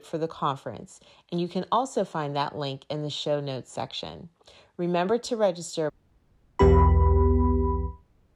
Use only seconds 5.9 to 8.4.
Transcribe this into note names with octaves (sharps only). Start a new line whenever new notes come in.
B1 E2 B3 G4 B5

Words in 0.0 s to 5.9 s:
for the conference, and you can also find that link in the show notes section. Remember to register